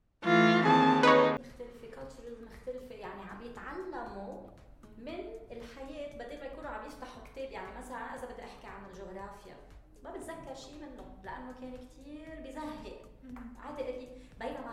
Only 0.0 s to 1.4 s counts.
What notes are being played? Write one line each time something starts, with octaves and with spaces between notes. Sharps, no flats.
E3 A3 F4
D#2 C4 G#4 A5
D#4 B4 C#5